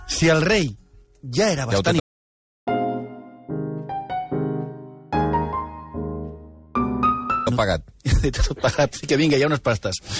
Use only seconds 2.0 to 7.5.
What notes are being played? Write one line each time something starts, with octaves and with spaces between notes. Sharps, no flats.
B2 G#3 C4 D#4 F5
C3 D#3 G#3
G5
F#5
C3 D#3 G#3
D#2 D#3 G#3 G#5
A#5
C6
D#2 D#3 G#3
C#2 B2 G3 B3 D6
D#6
E6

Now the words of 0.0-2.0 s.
Si el rei ja era Ja ho té bastant...